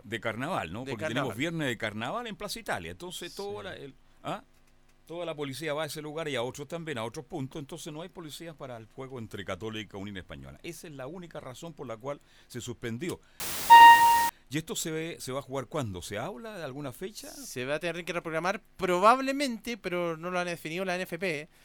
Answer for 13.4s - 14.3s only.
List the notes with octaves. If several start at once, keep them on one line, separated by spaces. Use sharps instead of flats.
A#5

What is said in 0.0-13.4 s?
de carnaval, ¿no? De Porque carnaval. tenemos viernes de carnaval en Plaza Italia. Entonces, todo la- el, ¿ah? Toda la policía va a ese lugar y a otros también, a otros puntos, entonces no hay policías para el juego entre Católica y Unión Española. Esa es la única razón por la cual se suspendió.